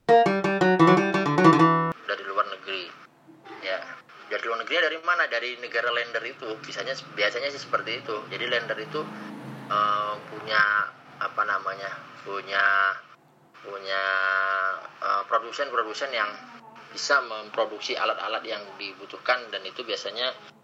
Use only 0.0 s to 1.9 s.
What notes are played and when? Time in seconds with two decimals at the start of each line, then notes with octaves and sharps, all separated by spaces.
0.09 A#3
0.26 G3
0.44 G3
0.61 F#3
0.79 E3
0.87 F#3
0.97 G3
1.14 G3
1.26 D3
1.38 F#3
1.44 E3
1.53 D3
1.59 E3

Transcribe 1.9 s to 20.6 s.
dari luar negeri ya. Dari luar negeri dari mana? Dari negara lender itu. Biasanya biasanya sih seperti itu. Jadi lender itu uh, punya apa namanya punya punya uh, produsen-produsen yang bisa memproduksi alat-alat yang dibutuhkan dan itu biasanya